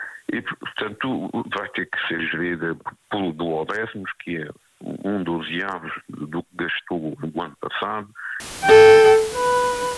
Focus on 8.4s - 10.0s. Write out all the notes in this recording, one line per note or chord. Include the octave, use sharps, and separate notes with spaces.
A4 G5
B4